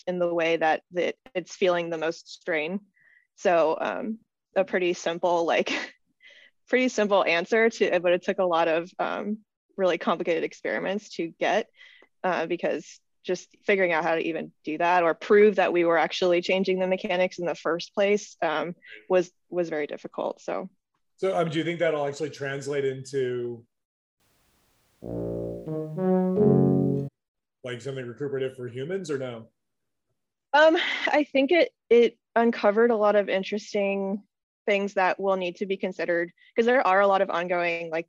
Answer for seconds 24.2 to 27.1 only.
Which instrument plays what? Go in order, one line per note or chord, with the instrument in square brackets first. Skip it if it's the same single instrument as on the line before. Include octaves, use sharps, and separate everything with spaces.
[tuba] A#1
D#3
F#3
[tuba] F#2 [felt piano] C#3 A3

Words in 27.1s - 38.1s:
like something recuperative for humans or no? Um, I think it it uncovered a lot of interesting things that will need to be considered because there are a lot of ongoing like